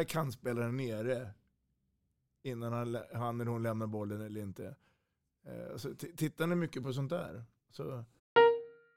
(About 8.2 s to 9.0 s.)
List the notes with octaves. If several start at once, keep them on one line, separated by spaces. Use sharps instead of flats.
A#4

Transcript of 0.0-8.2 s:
kantspelaren nere innan han, han eller hon lämnar bollen eller inte? Eh, alltså, tittar ni mycket på sånt där? Så,